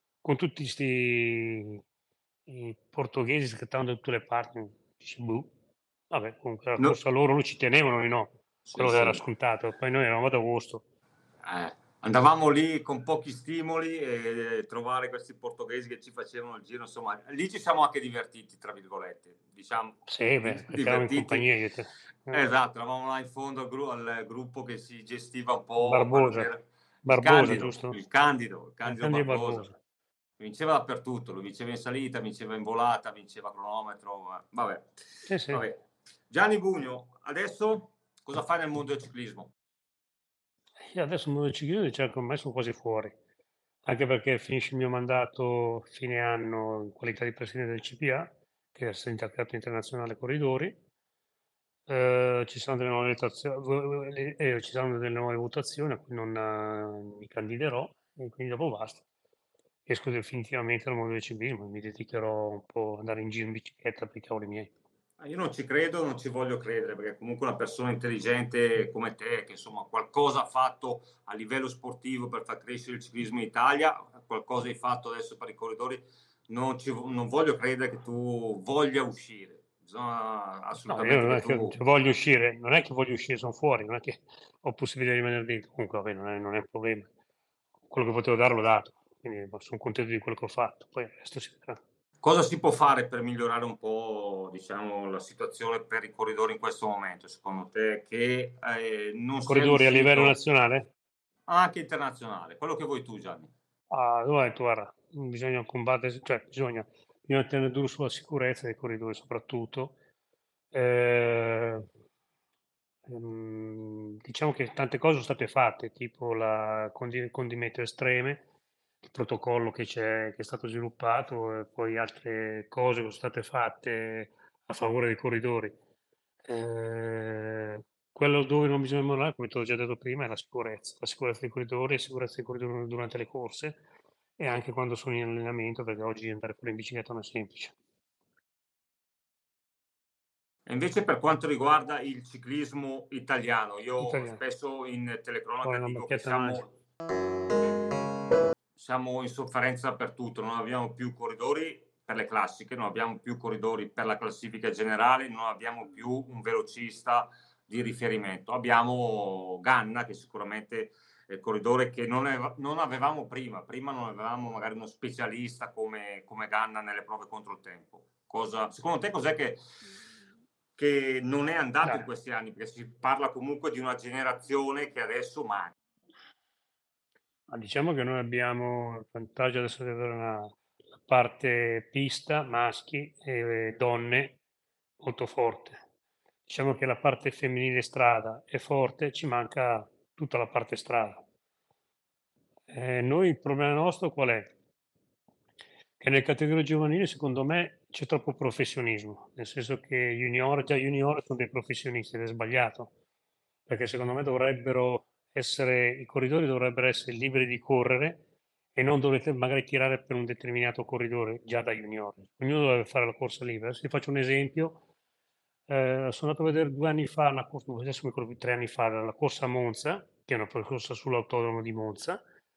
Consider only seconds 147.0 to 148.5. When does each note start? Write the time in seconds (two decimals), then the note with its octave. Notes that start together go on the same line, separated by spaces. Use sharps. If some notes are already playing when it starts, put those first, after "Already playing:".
Already playing: E3
147.09 F#2
147.50 G#3 A#4
147.91 C#3
148.31 E3 B4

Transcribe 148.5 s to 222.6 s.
siamo in sofferenza per tutto, non abbiamo più corridori per le classiche, non abbiamo più corridori per la classifica generale, non abbiamo più un velocista di riferimento. Abbiamo Ganna, che sicuramente è il corridore che non, è, non, avevamo prima. Prima non avevamo magari uno specialista come, come Ganna nelle prove contro il tempo. Cosa, secondo te cos'è che, che non è andato in questi anni? Perché si parla comunque di una generazione che adesso manca. Ma diciamo che noi abbiamo il vantaggio adesso di avere una parte pista, maschi e donne molto forte diciamo che la parte femminile strada è forte, ci manca tutta la parte strada. Eh, noi il problema nostro qual è? Che nelle categorie giovanili secondo me c'è troppo professionismo, nel senso che junior, già junior sono dei professionisti ed è sbagliato, perché secondo me dovrebbero essere, i corridori dovrebbero essere liberi di correre e non dovete magari tirare per un determinato corridore già da junior. Ognuno deve fare la corsa libera. Se faccio un esempio, eh, sono andato a vedere due anni fa, una corsa, adesso mi ricordo tre anni fa, la corsa a Monza, che è una corsa sull'autodromo di Monza,